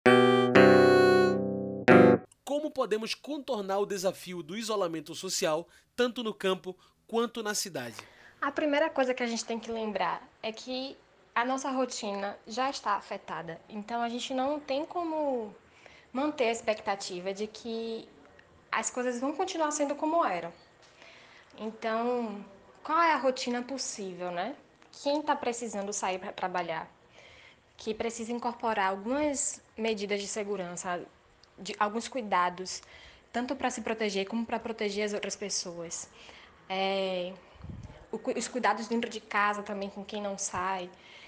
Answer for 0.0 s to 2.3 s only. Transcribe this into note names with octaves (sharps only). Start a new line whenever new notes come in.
B2 G4
G2 C3 F#4
G2 B2 F3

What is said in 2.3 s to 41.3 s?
como podemos contornar o desafio do isolamento social, tanto no campo quanto na cidade? A primeira coisa que a gente tem que lembrar é que a nossa rotina já está afetada. Então a gente não tem como manter a expectativa de que as coisas vão continuar sendo como eram. Então, qual é a rotina possível, né? Quem está precisando sair para trabalhar, que precisa incorporar algumas medidas de segurança de alguns cuidados, tanto para se proteger como para proteger as outras pessoas. É, os cuidados dentro de casa também com quem não sai.